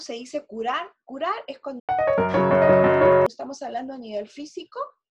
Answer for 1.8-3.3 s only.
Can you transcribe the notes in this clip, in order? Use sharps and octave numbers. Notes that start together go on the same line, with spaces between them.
F#5
D#5
C#5
F#2 A#4
C#3 F#3 C#5
F#2 C#5
D#5
C#3 F#3
F#2 D#5
C#3 F#3 C#5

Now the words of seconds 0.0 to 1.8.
se dice curar, curar es cuando